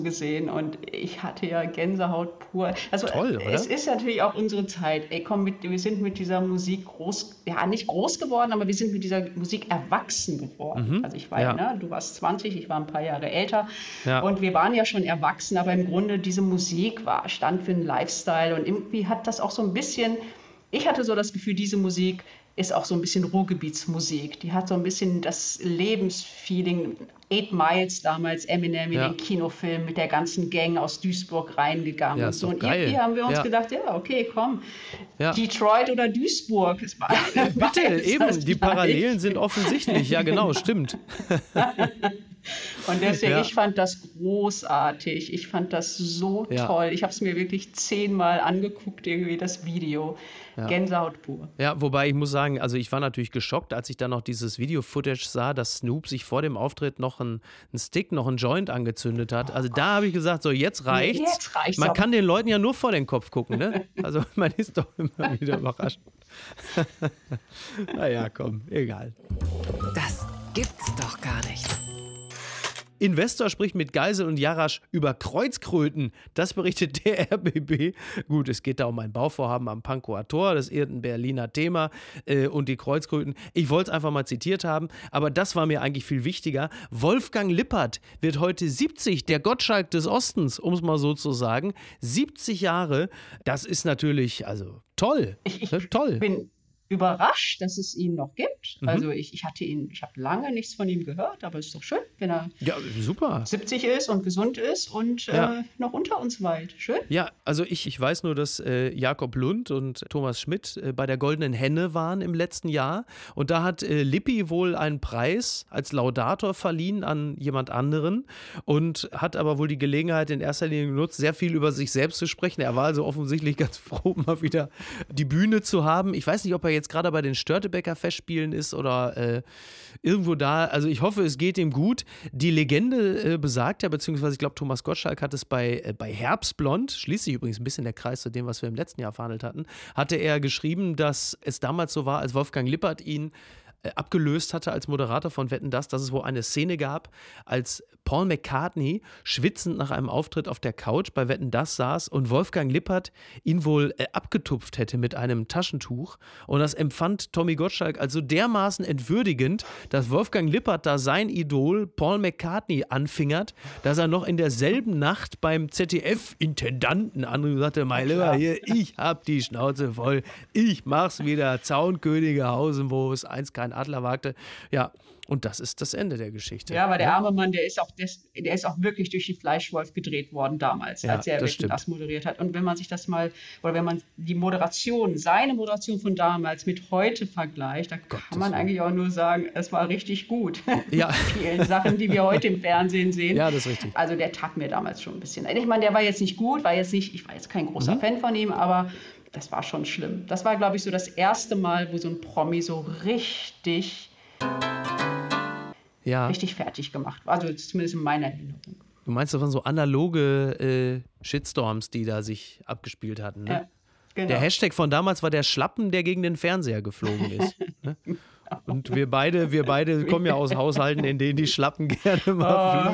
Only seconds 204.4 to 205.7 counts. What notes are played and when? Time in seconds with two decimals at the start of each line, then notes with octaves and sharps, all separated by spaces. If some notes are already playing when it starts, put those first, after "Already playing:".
204.41 C3 G#3 B3
204.61 D#4 E4 A4 E5 G5
204.84 F4 C5 D5
204.98 D3 C#4 D#4 E4 G4 B4
205.30 G3 A3 D4 F4 E5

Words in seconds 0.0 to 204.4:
gesehen und ich hatte ja Gänsehaut pur. Also Toll, oder? es ist natürlich auch unsere Zeit. Ey, komm, mit, wir sind mit dieser Musik groß, ja nicht groß geworden, aber wir sind mit dieser Musik erwachsen geworden. Mhm. Also ich war ja. ne, du warst 20, ich war ein paar Jahre älter ja. und wir waren ja schon erwachsen, aber im Grunde diese Musik war stand für einen Lifestyle und irgendwie hat das auch so ein bisschen ich hatte so das Gefühl, diese Musik ist auch so ein bisschen Ruhrgebietsmusik. Die hat so ein bisschen das Lebensfeeling. Eight Miles damals, Eminem in ja. den Kinofilm mit der ganzen Gang aus Duisburg reingegangen. Ja, und so. Und irgendwie haben wir uns ja. gedacht, ja, okay, komm. Detroit oder Duisburg. Ist mal Bitte, eben, die Parallelen sind offensichtlich. Ja, genau, stimmt. Und deswegen, ja. ich fand das großartig. Ich fand das so ja. toll. Ich habe es mir wirklich zehnmal angeguckt, irgendwie das Video. Ja. Gänsehaut pur. Ja, wobei ich muss sagen, also ich war natürlich geschockt, als ich dann noch dieses Video-Footage sah, dass Snoop sich vor dem Auftritt noch einen, einen Stick, noch einen Joint angezündet hat. Also da habe ich gesagt, so jetzt reicht's. Jetzt reicht's man auch. kann den Leuten ja nur vor den Kopf gucken, ne? Also man ist doch immer wieder überrascht. naja, komm, egal. Das gibt's doch gar nicht. Investor spricht mit Geisel und Jarasch über Kreuzkröten. Das berichtet der RBB. Gut, es geht da um ein Bauvorhaben am Pankower Tor. Das ist ein Berliner Thema. Äh, und die Kreuzkröten. Ich wollte es einfach mal zitiert haben, aber das war mir eigentlich viel wichtiger. Wolfgang Lippert wird heute 70, der Gottschalk des Ostens, um es mal so zu sagen. 70 Jahre. Das ist natürlich, also toll. Ich, ich toll. bin überrascht, dass es ihn noch gibt. Mhm. Also ich, ich hatte ihn, ich habe lange nichts von ihm gehört, aber es ist doch schön, wenn er ja, super. 70 ist und gesund ist und ja. äh, noch unter uns weit. Schön. Ja, also ich, ich weiß nur, dass äh, Jakob Lund und Thomas Schmidt äh, bei der Goldenen Henne waren im letzten Jahr und da hat äh, Lippi wohl einen Preis als Laudator verliehen an jemand anderen und hat aber wohl die Gelegenheit in erster Linie genutzt, sehr viel über sich selbst zu sprechen. Er war also offensichtlich ganz froh, mal wieder die Bühne zu haben. Ich weiß nicht, ob er jetzt jetzt gerade bei den Störtebecker Festspielen ist oder äh, irgendwo da. Also ich hoffe, es geht ihm gut. Die Legende äh, besagt ja, beziehungsweise ich glaube, Thomas Gottschalk hat es bei, äh, bei Herbstblond, schließt sich übrigens ein bisschen der Kreis zu dem, was wir im letzten Jahr verhandelt hatten, hatte er geschrieben, dass es damals so war, als Wolfgang Lippert ihn abgelöst hatte als Moderator von Wetten das, dass es wohl eine Szene gab, als Paul McCartney schwitzend nach einem Auftritt auf der Couch bei Wetten das saß und Wolfgang Lippert ihn wohl äh, abgetupft hätte mit einem Taschentuch. Und das empfand Tommy Gottschalk also dermaßen entwürdigend, dass Wolfgang Lippert da sein Idol Paul McCartney anfingert, dass er noch in derselben Nacht beim ZDF-Intendanten angesagte, mein Lieber, hier, ich hab die Schnauze voll, ich mach's wieder, Zaunkönige Hausen, wo es eins kein Adler wagte. Ja, und das ist das Ende der Geschichte. Ja, aber der arme Mann, der ist auch, des, der ist auch wirklich durch den Fleischwolf gedreht worden damals, Ja, als er das das, moderiert hat. Und wenn man sich das mal, oder wenn man die Moderation, seine Moderation von damals mit heute vergleicht, da kann man eigentlich auch nur sagen, es war richtig gut. Ja. Vielen Sachen, die wir heute im Fernsehen sehen. Ja, das ist richtig. Also der tat mir damals schon ein bisschen. Ich meine, der war jetzt nicht gut, war jetzt nicht, ich war jetzt kein großer Mhm. Fan von ihm, aber das war schon schlimm. Das war, glaube ich, so das erste Mal, wo so ein Promi so richtig,